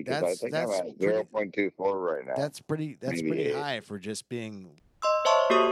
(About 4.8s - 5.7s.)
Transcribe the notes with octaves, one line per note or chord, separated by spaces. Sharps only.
D#5 C6 E6
C5 C#5 E5 A5 C6 C#6
A#3 F#4 G4 A4 C#6 D#6